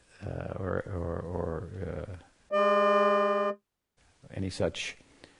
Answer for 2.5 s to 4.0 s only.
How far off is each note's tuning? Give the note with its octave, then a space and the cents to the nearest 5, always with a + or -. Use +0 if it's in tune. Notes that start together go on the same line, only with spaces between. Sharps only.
G#3 +0 G4 +25 D5 +45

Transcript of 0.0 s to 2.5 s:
uh, or or, or uh,